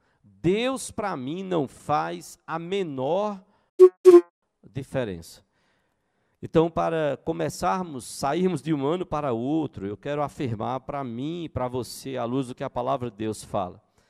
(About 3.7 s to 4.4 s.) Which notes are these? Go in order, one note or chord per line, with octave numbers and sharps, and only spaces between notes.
F#4
F#4
F4